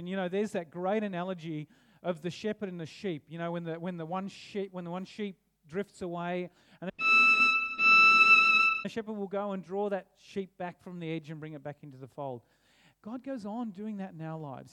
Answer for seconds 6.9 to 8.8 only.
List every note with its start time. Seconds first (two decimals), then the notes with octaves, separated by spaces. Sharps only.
7.02 E6
7.82 E6